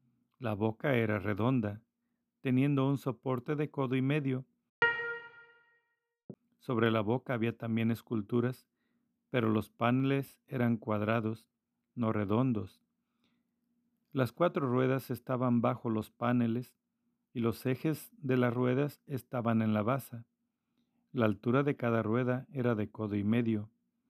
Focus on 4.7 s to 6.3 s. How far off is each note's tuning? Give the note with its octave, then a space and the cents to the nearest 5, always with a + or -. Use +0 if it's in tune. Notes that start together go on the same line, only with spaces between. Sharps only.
A#4 +10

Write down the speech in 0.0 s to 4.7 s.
La boca era redonda, teniendo un soporte de codo y medio.